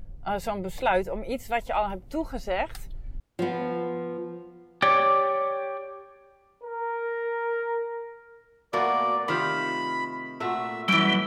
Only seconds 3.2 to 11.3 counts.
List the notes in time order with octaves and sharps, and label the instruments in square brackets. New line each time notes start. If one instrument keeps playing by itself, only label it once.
[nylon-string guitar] F3 B3
[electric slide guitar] G4 C#5 D5 [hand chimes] D6
[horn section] A#4
[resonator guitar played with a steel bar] B2 A#3 [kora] A3 F#4 [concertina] D5
[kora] C3 F4 G4 [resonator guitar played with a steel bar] D#3 [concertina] B5
[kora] A#2 A3 F#4 [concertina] E5
[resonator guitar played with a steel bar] F#2 E3 [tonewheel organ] G3 [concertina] E6